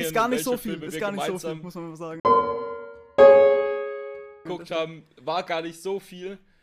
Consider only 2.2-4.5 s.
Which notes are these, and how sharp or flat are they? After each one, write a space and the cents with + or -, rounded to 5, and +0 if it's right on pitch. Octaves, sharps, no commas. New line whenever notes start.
A#4 +0 C#5 +35 C6 -40
G#4 +0 C#5 -15